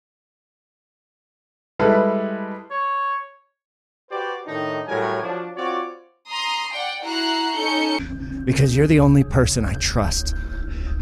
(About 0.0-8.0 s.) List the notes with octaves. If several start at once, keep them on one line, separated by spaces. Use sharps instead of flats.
G3 G#3 E4 A4 B4
C#5
F#4 G4 B4 C5 D5
A2 D#3 D4 D#4
A2 F#3 G3 A#4 G#5
F3 F#3 D4
C4 F4 F#4 C#5 D5
A#5 C6 D#6 C7
D5 F#5 G5
E4 F#4 A#5 F#6 C7
C#4 D#4 A4 G6 C#7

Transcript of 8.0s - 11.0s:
Because you're the only person I trust.